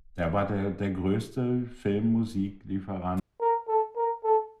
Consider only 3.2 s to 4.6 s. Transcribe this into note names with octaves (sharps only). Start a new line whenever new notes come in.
A#4
A4
A#4
A4